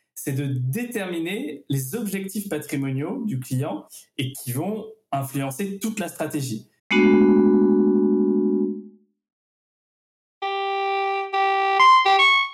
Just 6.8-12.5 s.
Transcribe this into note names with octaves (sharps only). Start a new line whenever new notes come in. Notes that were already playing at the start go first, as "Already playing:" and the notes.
G#3 A3 B3 D4 F#4
G4
G4
C6
G4
C#6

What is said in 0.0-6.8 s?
c'est de déterminer les objectifs patrimoniaux du client et qui vont influencer toute la stratégie.